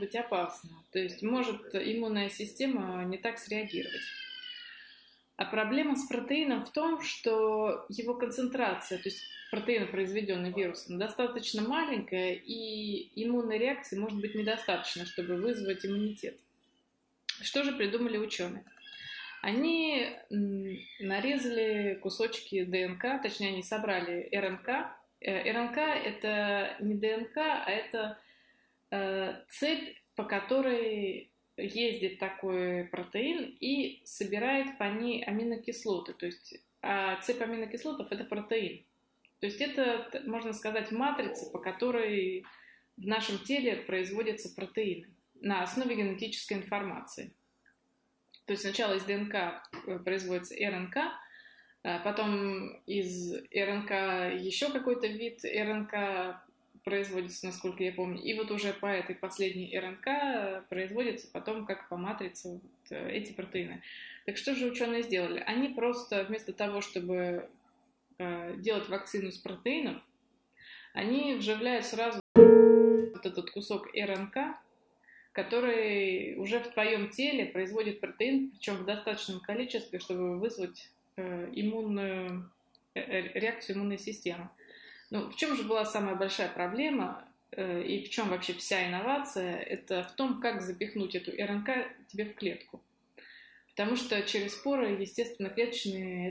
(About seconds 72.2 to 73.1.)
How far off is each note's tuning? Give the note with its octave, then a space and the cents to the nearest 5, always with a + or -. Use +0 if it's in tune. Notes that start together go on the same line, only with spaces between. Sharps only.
A#3 +0 A4 -10